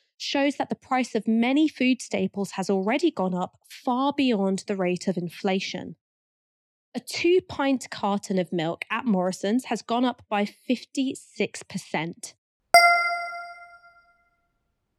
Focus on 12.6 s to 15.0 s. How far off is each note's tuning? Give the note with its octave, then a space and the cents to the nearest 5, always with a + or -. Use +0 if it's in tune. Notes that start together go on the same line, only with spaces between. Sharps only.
F5 -15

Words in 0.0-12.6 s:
shows that the price of many food staples has already gone up far beyond the rate of inflation. A two pint carton of milk at Morrison's has gone up by 56%,